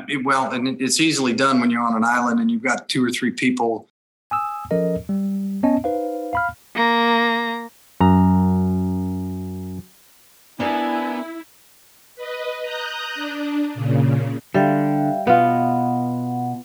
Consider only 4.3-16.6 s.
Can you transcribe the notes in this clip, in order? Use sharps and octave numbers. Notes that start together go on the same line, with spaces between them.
G#5 D#6 E6
F3 C#4 A4 A#4 D#5
G3
B3 C#4 D#5 A5
D#4 B4 C5 F5
F5 B5 F6
A#3 A#5
F#2 A#5
B3 D4 E4 A#4 D5 G#5
B4 D#5
A#5 D#6 F#6 G6
D4
A#2 C#3
D3 G3 E5 F5 G5
B2 B3 F4 F#5